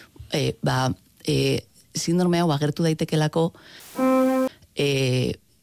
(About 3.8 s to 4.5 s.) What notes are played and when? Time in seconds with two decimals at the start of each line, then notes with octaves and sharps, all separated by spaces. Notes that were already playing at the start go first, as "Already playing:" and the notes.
3.96 C4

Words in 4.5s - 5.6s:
e,